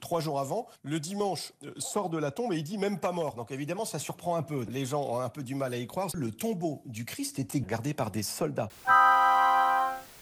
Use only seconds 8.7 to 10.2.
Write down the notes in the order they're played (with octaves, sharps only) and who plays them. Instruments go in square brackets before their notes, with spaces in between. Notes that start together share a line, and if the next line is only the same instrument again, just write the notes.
[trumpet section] C4 F4 G5 [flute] B5 [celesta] D#6 E6 G6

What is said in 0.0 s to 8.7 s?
trois jours avant, le dimanche euh, sort de la tombe et il dit même pas mort. Donc évidemment, ça surprend un peu. Les gens ont un peu du mal à y croire. Le tombeau du Christ était gardé par des soldats.